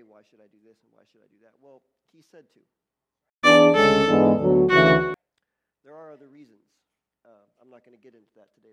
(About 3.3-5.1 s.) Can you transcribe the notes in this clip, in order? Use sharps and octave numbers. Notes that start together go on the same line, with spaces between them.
E3 B3 D4 G#4 D5
D2 C#3 G#3 C#4 A4
G#2 E3 G#3 B3 D4
D2 D3 F#3 B3
D2 C#3 E3 A3 F#4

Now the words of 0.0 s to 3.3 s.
Why should I do this and why should I do that? Well, he said to.